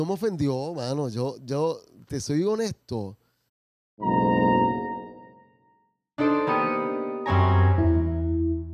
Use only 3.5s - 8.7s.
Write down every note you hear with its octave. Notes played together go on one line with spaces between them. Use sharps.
F#1 B1 G#2 A#5
D4 D#4 A4 C5 D5
A#3 B3 G4 D#6 C#7
F#2 G3 C4 C#5 G#5 A#5
E2 E4